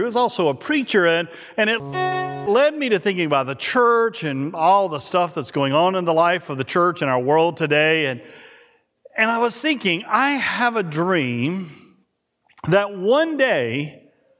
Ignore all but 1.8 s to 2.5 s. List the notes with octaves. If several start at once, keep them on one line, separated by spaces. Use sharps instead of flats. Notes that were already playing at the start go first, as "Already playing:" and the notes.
Already playing: C#3
F#4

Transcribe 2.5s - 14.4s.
led me to thinking about the church and all the stuff that's going on in the life of the church in our world today. And, and I was thinking, I have a dream that one day